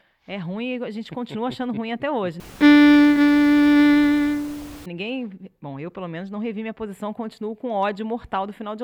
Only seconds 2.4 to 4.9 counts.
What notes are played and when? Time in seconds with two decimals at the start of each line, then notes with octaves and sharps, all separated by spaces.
2.61 D4
3.18 D4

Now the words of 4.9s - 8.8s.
Ninguém... Bom, eu pelo menos não revi minha posição, continuo com ódio mortal do final de